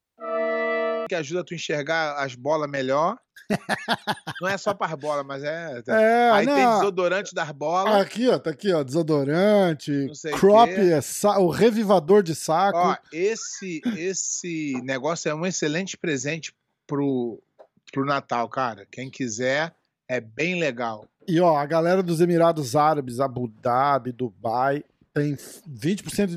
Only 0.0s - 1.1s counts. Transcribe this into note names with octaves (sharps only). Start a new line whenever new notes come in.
A#3 D#4 D5 E5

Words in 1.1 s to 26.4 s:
que ajuda tu a enxergar as bolas melhor. não é só para as bolas, mas é. É, aí tem não. desodorante das bolas. Aqui, ó, tá aqui, ó. Desodorante, crop, é sa- o revivador de saco. Ó, esse, esse negócio é um excelente presente pro, pro Natal, cara. Quem quiser, é bem legal. E ó, a galera dos Emirados Árabes, Abu Dhabi, Dubai, tem 20% de